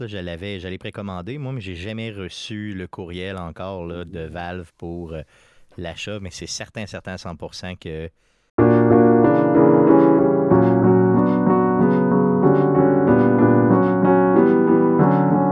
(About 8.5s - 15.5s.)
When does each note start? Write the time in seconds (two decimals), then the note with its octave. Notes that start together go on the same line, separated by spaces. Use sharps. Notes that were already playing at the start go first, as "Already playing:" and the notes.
8.58 A#2 A#3 D4 F#4
8.90 A#2 A#3 D4 F#4
9.22 C#3 E3 A#3 D4
9.54 C#3 E3 A#3 D4
9.86 C#3 E3 G3 C#4
10.18 C#3 E3 G3 C#4
10.50 A#2 F#3 C#4 F#4
10.82 A#2 F#3 C#4 F#4
11.14 F#3 B3 D4 F#4
11.46 F#3 B3 D4 F#4
11.78 C#3 F#3 B3
12.10 C#3 F#3 B3
12.42 D3 G3 C#4 F#4
12.75 D3 G3 C#4 F#4
13.07 A#2 G3 B3 D4
13.39 A#2 G3 B3 D4
13.70 F#3 C#4 F#4
14.03 F#3 C#4 F#4
14.34 E3 G3 B3
14.67 E3 G3 B3
14.99 D3 F#3 C#4
15.31 D3 F#3 C#4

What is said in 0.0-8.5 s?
là. Je l'avais, je l'ai précommandé, moi, mais j'ai jamais reçu le courriel encore là, de Valve pour euh, l'achat. Mais c'est certain, certain à 100% que,